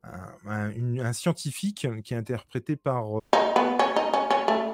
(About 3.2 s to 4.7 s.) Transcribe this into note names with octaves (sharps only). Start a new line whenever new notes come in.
D#4
B3
C#4
D#4
C#4
C#4
A3